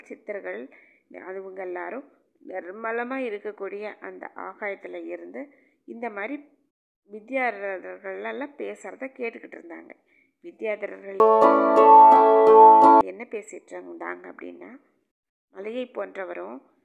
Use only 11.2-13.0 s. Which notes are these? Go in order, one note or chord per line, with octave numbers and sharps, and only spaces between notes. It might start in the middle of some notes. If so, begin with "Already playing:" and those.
Already playing: A3 A4 C#5
C#4 E4 B4 D5
A3 C#5 E5
C#4 E4 E5 G5
A3
C#4 E4